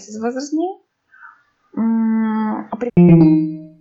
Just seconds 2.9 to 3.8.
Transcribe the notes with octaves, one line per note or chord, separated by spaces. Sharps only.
F3
E3
D#4